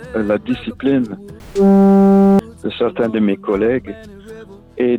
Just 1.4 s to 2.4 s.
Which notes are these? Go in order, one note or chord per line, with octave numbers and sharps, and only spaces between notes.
G3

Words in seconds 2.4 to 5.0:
de certains de mes collègues. Et